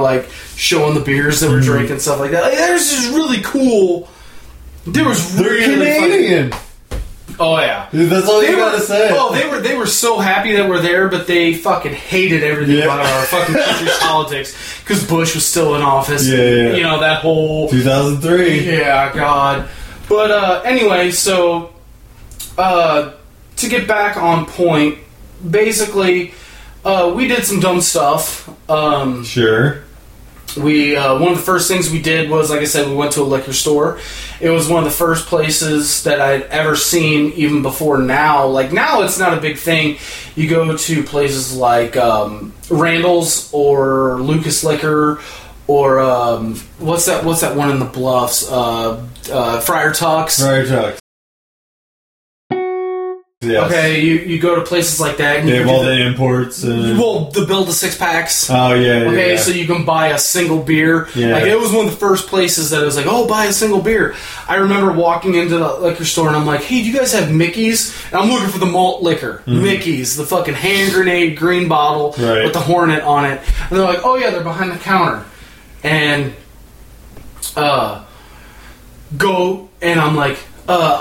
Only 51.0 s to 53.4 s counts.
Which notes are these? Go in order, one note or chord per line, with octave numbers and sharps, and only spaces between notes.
F#4